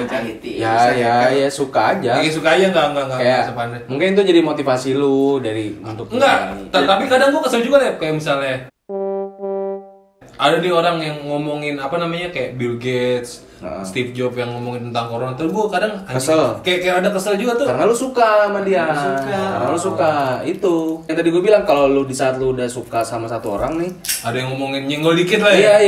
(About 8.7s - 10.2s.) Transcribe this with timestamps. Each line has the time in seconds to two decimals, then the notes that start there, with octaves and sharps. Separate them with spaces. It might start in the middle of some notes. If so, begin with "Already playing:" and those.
8.90 G3
9.41 G3